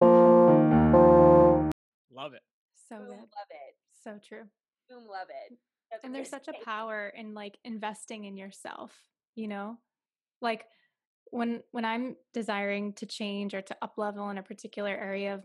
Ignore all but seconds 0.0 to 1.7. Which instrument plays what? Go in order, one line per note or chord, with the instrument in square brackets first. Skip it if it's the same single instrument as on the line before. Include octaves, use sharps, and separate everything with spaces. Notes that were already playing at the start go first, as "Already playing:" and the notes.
[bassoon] F3 [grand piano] A#3
[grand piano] A#3
D#3
D#2
[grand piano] D#2 [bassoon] F3
[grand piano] D#3
D#3